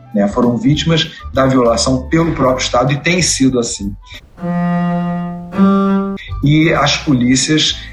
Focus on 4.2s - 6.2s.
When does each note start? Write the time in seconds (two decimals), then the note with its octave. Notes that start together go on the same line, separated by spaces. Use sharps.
4.40 F3
5.53 G3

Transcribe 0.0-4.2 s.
Né? Foram vítimas da violação pelo próprio Estado e tem sido assim.